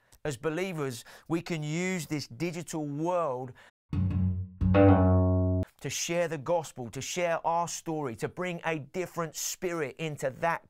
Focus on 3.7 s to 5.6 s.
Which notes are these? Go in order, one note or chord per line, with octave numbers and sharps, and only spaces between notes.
F#2
F#2
F#2
G2
F#2